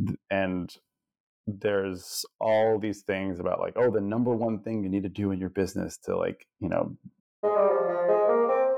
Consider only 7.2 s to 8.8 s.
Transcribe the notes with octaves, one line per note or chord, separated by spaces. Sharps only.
G#3
G3
F3
F3
G#3
A#3
C4